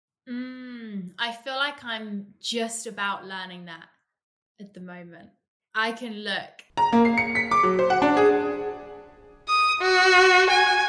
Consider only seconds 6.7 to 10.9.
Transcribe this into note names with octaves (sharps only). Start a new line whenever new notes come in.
A#5
A#3
C7
C#7
B6
D6
F#3
C5
F#5
D4
G#4
D#6
F#4
G#5